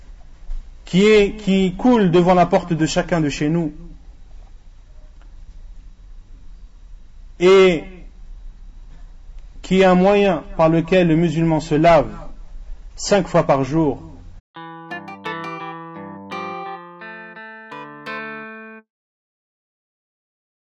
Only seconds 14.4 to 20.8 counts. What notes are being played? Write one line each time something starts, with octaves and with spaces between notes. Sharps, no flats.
E3
G2 F4
G4
E3 A4
G4
E3
G2
F3 G4
F3
A3
A3
D3 B4
A3 C5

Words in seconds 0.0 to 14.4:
qui, est, qui coule devant la porte de chacun de chez nous. Et qui est un moyen par lequel le musulman se lave cinq fois par jour,